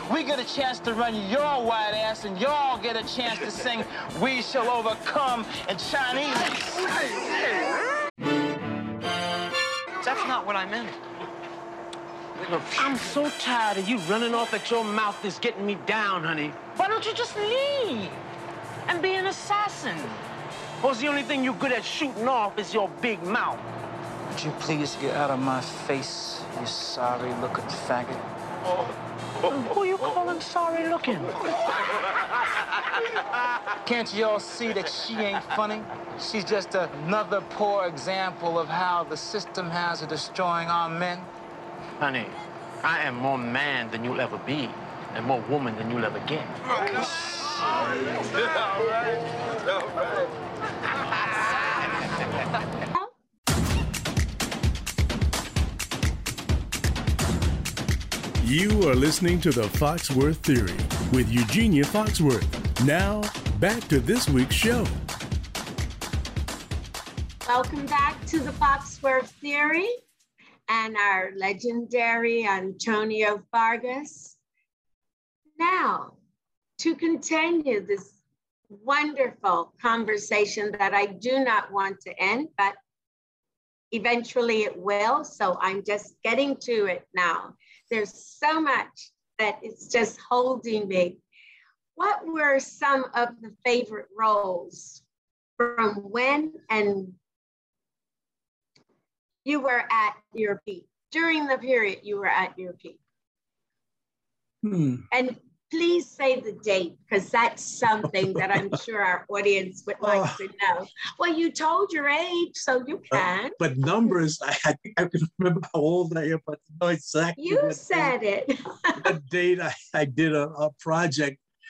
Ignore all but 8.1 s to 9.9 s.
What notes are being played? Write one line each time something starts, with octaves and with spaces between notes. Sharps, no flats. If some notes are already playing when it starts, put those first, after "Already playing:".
C#3 E3 D4 A4
F#2 A2 D3 E3
F3 A3 F5 G6
C5 C#6 D6 F6 A6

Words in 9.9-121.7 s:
That's not what I meant. Look, I'm so tired of you running off at your mouth is getting me down, honey. Why don't you just leave and be an assassin? Or is the only thing you're good at shooting off is your big mouth? Would you please get out of my face, you sorry looking faggot? Oh. Who are you calling sorry looking? Can't you all see that she ain't funny? She's just another poor example of how the system has her destroying our men. Honey, I am more man than you'll ever be, and more woman than you'll ever get. You are listening to the Foxworth Theory with Eugenia Foxworth. Now, back to this week's show. Welcome back to the Foxworth Theory and our legendary Antonio Fargas. Now, to continue this wonderful conversation that I do not want to end, but eventually it will. So I'm just getting to it now. There's so much that it's just holding me. What were some of the favorite roles from when and you were at your peak during the period you were at your peak? Hmm. And please say the date because that's something that I'm sure our audience would like Oh. to know. Well, you told your age, so you can. But numbers, I, I think I can remember how old I am, but know exactly You said it. date, what date I, I did a, a project.